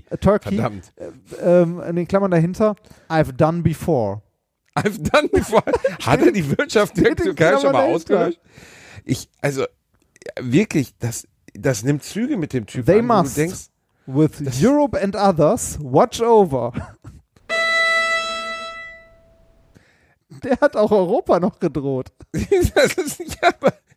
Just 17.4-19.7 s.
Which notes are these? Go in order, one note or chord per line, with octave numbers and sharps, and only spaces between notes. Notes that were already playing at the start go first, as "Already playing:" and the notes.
E5